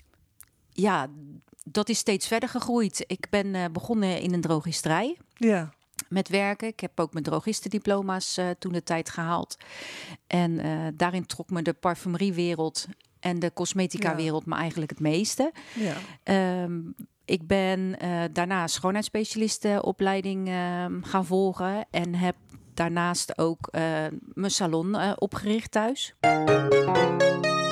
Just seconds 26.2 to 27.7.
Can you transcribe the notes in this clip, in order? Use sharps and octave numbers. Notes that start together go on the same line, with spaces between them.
D#3 F5
C#3 D#5
C#3 C#5
F#3
F3 B4
C#5
D#5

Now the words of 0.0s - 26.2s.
ja, dat is steeds verder gegroeid. Ik ben uh, begonnen in een drogisterij. Ja. Met werken. Ik heb ook mijn drogistendiploma's uh, toen de tijd gehaald. En daarin trok me de parfumeriewereld en de cosmetica-wereld me eigenlijk het meeste. Ja. Um, ik ben daarna schoonheidsspecialistenopleiding gaan volgen. En heb daarnaast ook mijn salon opgericht thuis.